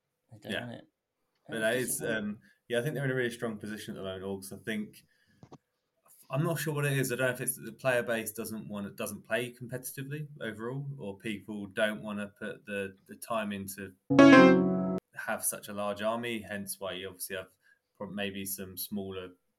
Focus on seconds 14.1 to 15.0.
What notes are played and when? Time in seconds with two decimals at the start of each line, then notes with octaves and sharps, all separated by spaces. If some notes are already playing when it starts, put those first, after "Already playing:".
Already playing: C#3 B3
14.18 C#4 E4 C#5
14.32 F#3 C4 C5